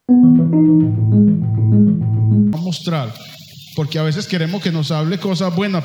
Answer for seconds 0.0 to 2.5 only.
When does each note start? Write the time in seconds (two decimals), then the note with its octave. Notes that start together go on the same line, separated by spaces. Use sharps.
0.09 B3
0.23 E3
0.38 E3
0.53 D#4
0.68 E3
0.83 A2
0.98 A2
1.12 G#3
1.28 E3
1.42 A2
1.57 A2
1.72 G#3
1.86 E3
2.02 A2
2.17 A2
2.31 G#3